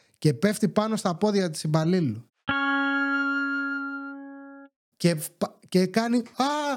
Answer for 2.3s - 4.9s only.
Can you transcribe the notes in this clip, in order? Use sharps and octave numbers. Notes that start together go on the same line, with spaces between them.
C#4 C#5 F6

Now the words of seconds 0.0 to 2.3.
και πέφτει πάνω στα πόδια της υπαλλήλου.